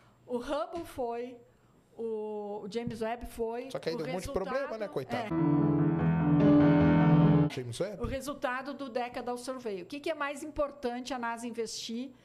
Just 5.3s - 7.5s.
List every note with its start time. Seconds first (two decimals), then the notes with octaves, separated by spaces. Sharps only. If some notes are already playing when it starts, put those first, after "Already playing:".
Already playing: E2 E4
5.38 D3
5.58 G#3
5.78 E2
5.99 E2
6.20 D3
6.40 G#3 D4
6.60 E2
6.80 E2
7.01 D3
7.22 G#3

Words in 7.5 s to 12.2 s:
do James Webb? O resultado do Decadal Survey. O que, que é mais importante a NASA investir